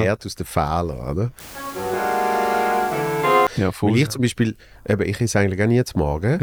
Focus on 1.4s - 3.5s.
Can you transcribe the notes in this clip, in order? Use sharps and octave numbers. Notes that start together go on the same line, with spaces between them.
C#4
G2 F#3
G3 G#3 A#3 D4 F4 F#4
D3 E3
B3 C4 F4 G#4